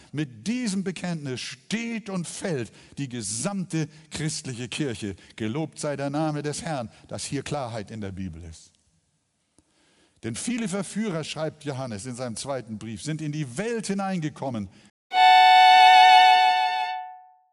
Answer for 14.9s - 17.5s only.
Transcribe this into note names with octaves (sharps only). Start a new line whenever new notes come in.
F#5 A5